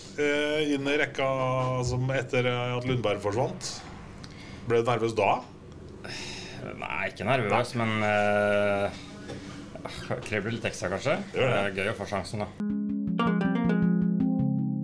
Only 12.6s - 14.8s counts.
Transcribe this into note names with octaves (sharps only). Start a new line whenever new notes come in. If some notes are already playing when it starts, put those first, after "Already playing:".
Already playing: F3 G#3
C#4
C#4
F3
A#3
F3 G#3
G3 C4
A#3
F3 G#3
F3
F3
C4
C#3
D#4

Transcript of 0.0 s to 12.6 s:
eh, inn i rekka som etter eh, at Lundberg forsvant. Ble du nervøs da? Nei, ikke nervøs, men uh, krever litt ekstra, kanskje. Det. Det er gøy å få sjansen, da.